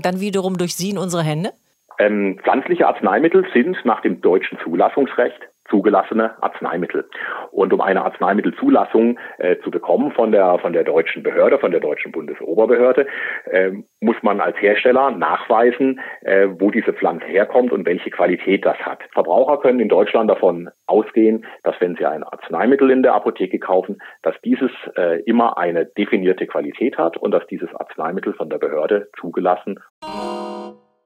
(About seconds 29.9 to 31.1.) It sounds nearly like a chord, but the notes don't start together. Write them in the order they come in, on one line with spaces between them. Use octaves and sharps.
D#4 G3 G#3 B3 F4